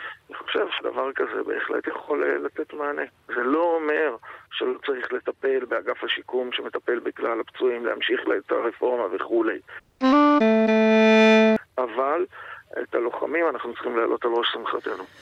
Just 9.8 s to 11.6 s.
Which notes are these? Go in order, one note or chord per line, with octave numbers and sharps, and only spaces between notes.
C4
D4
A3
A3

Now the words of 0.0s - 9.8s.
אני חושב שדבר כזה בהחלט יכול אה, לתת מענה. זה לא אומר שלא צריך לטפל באגף השיקום שמטפל בכלל הפצועים, להמשיך את הרפורמה וכולי,